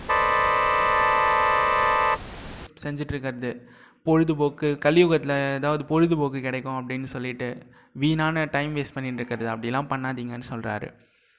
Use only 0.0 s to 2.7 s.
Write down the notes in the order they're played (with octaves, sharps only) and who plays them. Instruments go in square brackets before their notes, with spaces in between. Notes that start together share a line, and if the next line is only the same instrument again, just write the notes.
[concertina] A4 B4 C5 D5 D#5 A5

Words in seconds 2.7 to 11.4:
செஞ்சிட்ருக்கிறது பொழுதுபோக்கு கலியுகத்தில் ஏதாவது பொழுதுபோக்கு கிடைக்கும் அப்படின்னு சொல்லிட்டு வீணான டைம் வேஸ்ட் பண்ணிட்டு இருக்கிறது. அப்படிலாம் பண்ணாதீங்கன்னு சொல்கிறாரு